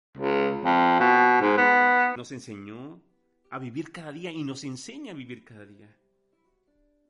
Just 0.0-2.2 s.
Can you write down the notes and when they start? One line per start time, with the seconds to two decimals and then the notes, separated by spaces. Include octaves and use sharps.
0.17 C#2
0.65 F2
1.00 B2
1.41 G#2
1.57 B3